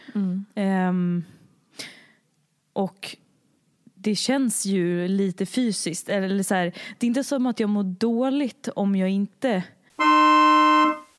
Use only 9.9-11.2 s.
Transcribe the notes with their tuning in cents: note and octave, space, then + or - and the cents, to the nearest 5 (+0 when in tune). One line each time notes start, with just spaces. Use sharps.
D#4 -30 C6 +0 E6 +0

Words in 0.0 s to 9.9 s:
Mm. Ehm, och det känns ju lite fysiskt. Eller så här, det är inte som att jag mår dåligt om jag inte...